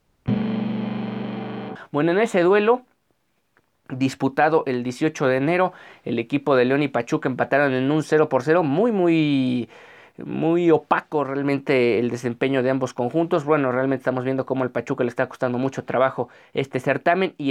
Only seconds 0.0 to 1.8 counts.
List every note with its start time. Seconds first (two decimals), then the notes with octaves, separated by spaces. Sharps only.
0.28 B2 G3 A3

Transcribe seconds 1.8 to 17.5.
Bueno, en ese duelo disputado el 18 de enero, el equipo de León y Pachuca empataron en un 0 por 0, muy muy muy opaco realmente el desempeño de ambos conjuntos. Bueno, realmente estamos viendo cómo el Pachuca le está costando mucho trabajo este certamen y